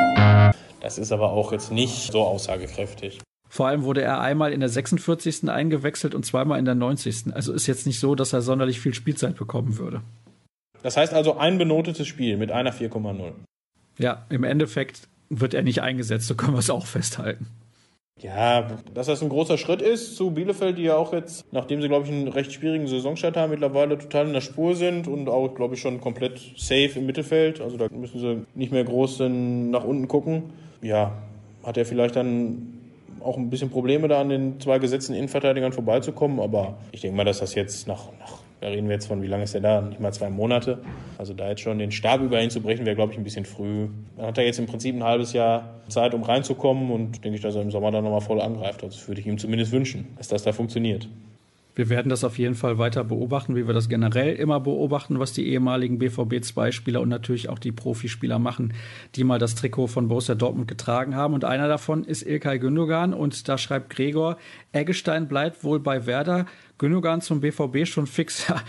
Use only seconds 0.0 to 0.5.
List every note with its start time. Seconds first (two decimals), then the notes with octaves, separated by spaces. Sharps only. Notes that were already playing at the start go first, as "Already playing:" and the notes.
Already playing: F5
0.17 G#2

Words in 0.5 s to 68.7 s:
Das ist aber auch jetzt nicht so aussagekräftig. Vor allem wurde er einmal in der 46. eingewechselt und zweimal in der 90. Also ist jetzt nicht so, dass er sonderlich viel Spielzeit bekommen würde. Das heißt also ein benotetes Spiel mit einer 4,0. Ja, im Endeffekt wird er nicht eingesetzt, so können wir es auch festhalten. Ja, dass das ein großer Schritt ist zu Bielefeld, die ja auch jetzt, nachdem sie, glaube ich, einen recht schwierigen Saisonstart haben, mittlerweile total in der Spur sind und auch, glaube ich, schon komplett safe im Mittelfeld. Also da müssen sie nicht mehr groß nach unten gucken. Ja, hat er vielleicht dann auch ein bisschen Probleme da an den zwei gesetzten Innenverteidigern vorbeizukommen, aber ich denke mal, dass das jetzt nach, nach da reden wir jetzt von, wie lange ist er da? Nicht mal zwei Monate. Also da jetzt schon den Stab über ihn zu brechen, wäre, glaube ich, ein bisschen früh. Dann hat er jetzt im Prinzip ein halbes Jahr Zeit, um reinzukommen und denke ich, dass er im Sommer dann nochmal voll angreift. Also das würde ich ihm zumindest wünschen, dass das da funktioniert. Wir werden das auf jeden Fall weiter beobachten, wie wir das generell immer beobachten, was die ehemaligen BVB-2-Spieler und natürlich auch die Profispieler machen, die mal das Trikot von Borussia Dortmund getragen haben. Und einer davon ist Ilkay Gündogan. Und da schreibt Gregor, Eggestein bleibt wohl bei Werder. Gündogan zum BVB schon fix.